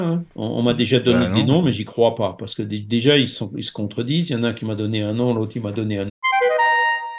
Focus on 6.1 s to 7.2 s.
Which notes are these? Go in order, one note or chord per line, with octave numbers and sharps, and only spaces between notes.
C6
G5
B4
D#5
A#5